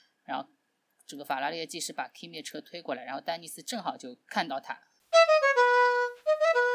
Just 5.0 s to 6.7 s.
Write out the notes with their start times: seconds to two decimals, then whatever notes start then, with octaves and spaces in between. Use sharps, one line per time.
5.13 E5
5.27 D#5
5.42 C#5
5.56 B4
6.26 D#5
6.40 D#5
6.45 E5
6.54 B4